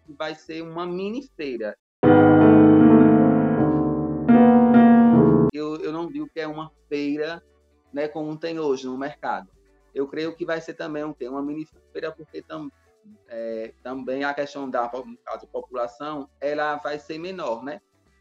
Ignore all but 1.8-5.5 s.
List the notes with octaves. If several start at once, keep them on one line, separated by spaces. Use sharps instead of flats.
G#1 G#2 D#3 B3
A3
A#3
A3
A#3
C4
D#2 D3
A#3
B3
A#3
D#2 C#3 E3 A3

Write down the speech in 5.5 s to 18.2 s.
Eu, eu não digo que é uma feira né, como tem hoje no mercado. Eu creio que vai ser também um, uma mini feira, porque tam, é, também a questão da caso, população ela vai ser menor, né?